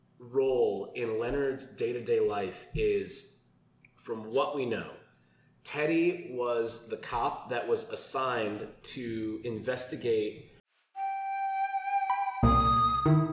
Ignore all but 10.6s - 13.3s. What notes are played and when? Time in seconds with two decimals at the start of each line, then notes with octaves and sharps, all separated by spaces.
10.96 G5
12.10 B5
12.43 C2 A#2 D#6
13.06 D#3 E4